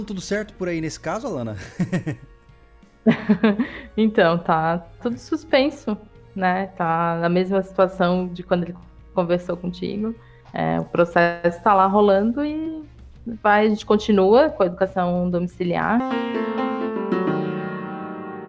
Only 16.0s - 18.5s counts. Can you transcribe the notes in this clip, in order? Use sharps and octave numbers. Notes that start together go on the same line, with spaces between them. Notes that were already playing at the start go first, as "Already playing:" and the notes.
Already playing: C4
A#3
A3
C4
A3
G3
F#3
D#3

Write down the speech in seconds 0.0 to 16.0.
tudo certo por aí nesse caso, Alana? então, tá tudo suspenso, né? Tá na mesma situação de quando ele conversou contigo. É, o processo está lá rolando e vai, a gente continua com a educação domiciliar,